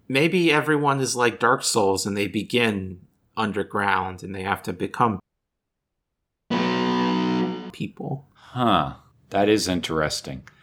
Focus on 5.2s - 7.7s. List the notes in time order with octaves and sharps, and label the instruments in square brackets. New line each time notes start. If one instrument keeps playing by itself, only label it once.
[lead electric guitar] F#3 B3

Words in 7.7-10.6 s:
people. Huh. That is interesting.